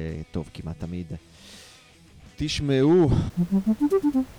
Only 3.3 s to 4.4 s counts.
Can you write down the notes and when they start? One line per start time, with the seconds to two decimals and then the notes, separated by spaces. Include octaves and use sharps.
3.37 F3
3.51 G3
3.66 A3
3.80 D4
3.91 G4
4.03 D4
4.14 C4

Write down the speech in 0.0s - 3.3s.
טוב כמעט תמיד. תשמעו,